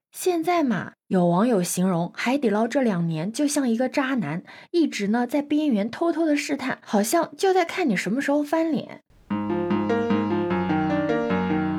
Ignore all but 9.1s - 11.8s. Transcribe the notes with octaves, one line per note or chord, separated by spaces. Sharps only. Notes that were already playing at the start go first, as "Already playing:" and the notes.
G#2
F3
G#2
A#3
G#2
F3
F#2
D#3
D4
A#3
F#2
D#3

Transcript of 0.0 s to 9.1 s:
现在嘛，有网友形容海底捞这两年就像一个渣男，一直呢在边缘偷偷的试探，好像就在看你什么时候翻脸。